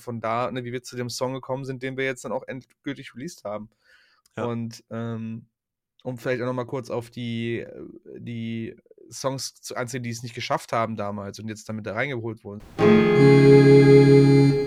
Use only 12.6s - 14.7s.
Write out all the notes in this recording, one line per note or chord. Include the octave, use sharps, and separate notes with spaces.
D#3 F3 A3 G#4
C#3 C#4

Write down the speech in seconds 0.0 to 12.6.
von da, ne, wie wir zu dem Song gekommen sind, den wir jetzt dann auch endgültig released haben. Ja. Und ähm, um vielleicht auch noch mal kurz auf die, die Songs zu anzählen, die es nicht geschafft haben damals und jetzt damit da reingeholt worden